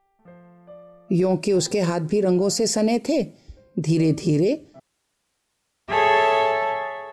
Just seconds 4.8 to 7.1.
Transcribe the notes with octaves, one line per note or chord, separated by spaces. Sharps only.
G#4 A4 C#5 E5 A5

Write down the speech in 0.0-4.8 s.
यो कि उसके हाथ भी रंगों से सने थे। धीरे धीरे